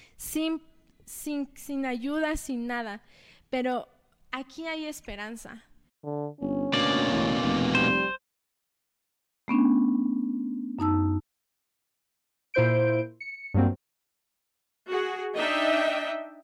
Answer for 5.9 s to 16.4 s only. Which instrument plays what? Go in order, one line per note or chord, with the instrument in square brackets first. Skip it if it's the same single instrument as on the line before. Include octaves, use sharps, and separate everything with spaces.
[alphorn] D3
[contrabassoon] G1 [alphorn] C#4
[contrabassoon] D2 [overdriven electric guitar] B2 A#3 [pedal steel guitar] D5
[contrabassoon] A1
F1
[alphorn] G3 [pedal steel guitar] C5
[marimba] A3 B3 C#4 D4
F#2 D#4 A5 E6
[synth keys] A#2 E4 C5 G6 D7
C#7
G2 F#3 A#3 C4
[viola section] F#4 G#4
D4 D#4 D#5 E5 G5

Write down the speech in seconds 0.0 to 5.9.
sin, sin, sin ayuda, sin nada. Pero aquí hay esperanza.